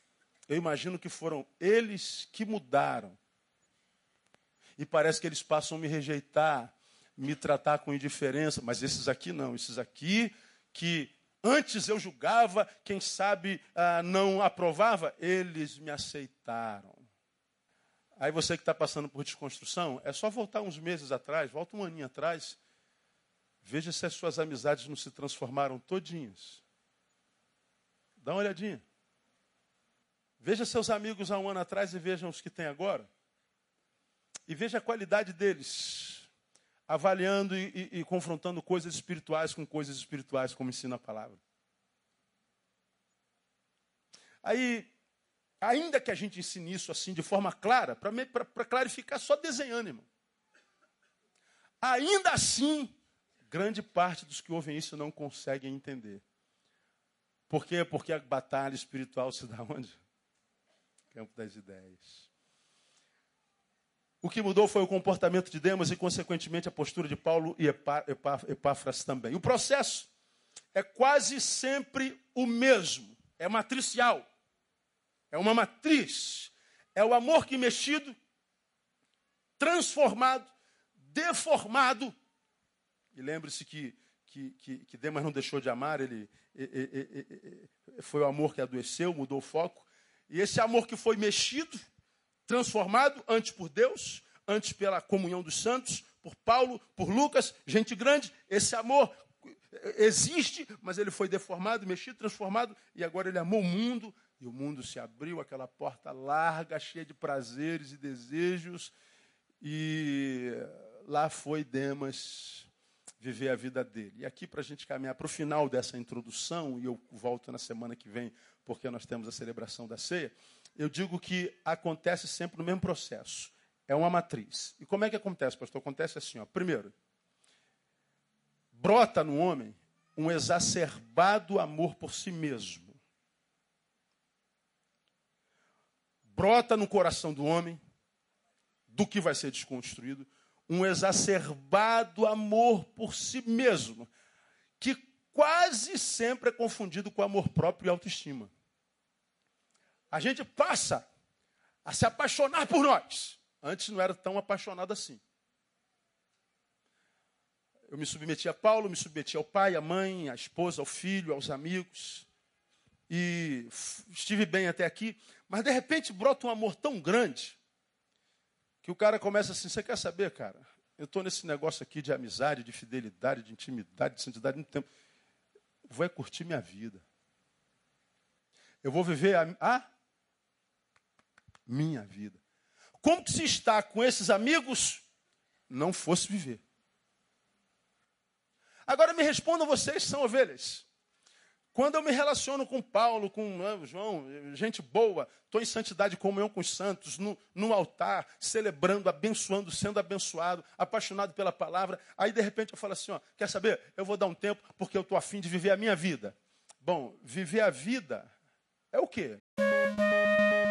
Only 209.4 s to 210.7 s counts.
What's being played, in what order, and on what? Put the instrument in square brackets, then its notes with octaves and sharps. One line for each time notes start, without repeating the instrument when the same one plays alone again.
[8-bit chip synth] G#3 [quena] C#5
[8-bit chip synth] G#3 [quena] D#5
[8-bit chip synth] G#3